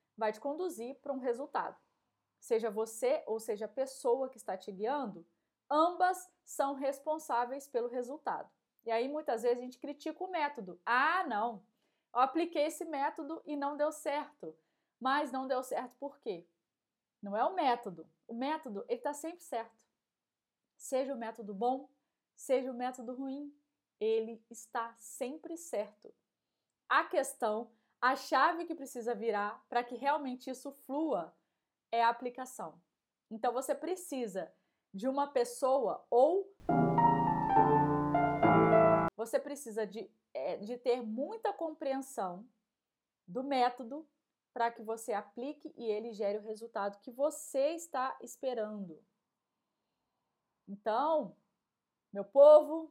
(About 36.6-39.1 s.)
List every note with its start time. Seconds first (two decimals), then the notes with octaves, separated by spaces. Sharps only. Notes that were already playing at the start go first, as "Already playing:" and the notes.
36.69 E2 C#3 E3 G3 F5
36.98 A#5
37.27 A5
37.49 G5
37.56 F2 D3 F3 A5
38.14 F5
38.43 A2 E3 G3 F5
38.72 E5